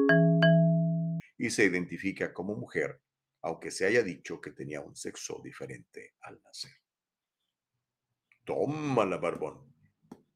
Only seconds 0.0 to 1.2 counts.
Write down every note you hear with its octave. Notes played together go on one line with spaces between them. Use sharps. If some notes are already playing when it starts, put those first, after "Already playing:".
Already playing: C#4 G#4
E3
E3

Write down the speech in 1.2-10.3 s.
y se identifica como mujer, aunque se haya dicho que tenía un sexo diferente al nacer. Toma la barbón.